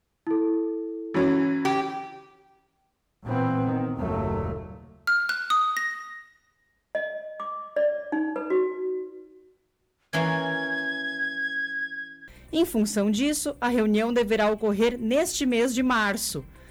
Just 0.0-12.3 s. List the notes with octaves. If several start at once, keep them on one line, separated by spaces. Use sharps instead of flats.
E4 A4
E3 F#3 C#4
G4
A#2 E3 B3 C4
D#3
F#1 D#2 A#2 F#3 A3
F6
F#6
D#6
A#6
D#5
D6
D5
D#4
B4
F#4
E3 A#3 C#4 G#6